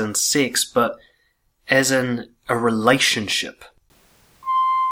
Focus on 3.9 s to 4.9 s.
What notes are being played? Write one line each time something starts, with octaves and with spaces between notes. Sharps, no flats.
C6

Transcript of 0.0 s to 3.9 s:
in sex, but as in a relationship.